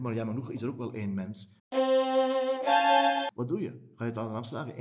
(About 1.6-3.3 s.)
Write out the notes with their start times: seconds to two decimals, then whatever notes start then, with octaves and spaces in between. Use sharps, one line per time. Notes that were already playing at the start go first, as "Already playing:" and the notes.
1.74 C4
2.65 C#4 F5 G#5 A5 G6